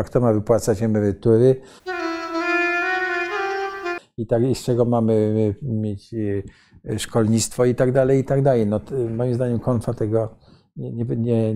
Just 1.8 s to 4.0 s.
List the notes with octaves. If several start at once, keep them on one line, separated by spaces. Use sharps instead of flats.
F#4
F4
E4
E4
F4
F#4
F4
G#4
G4
F4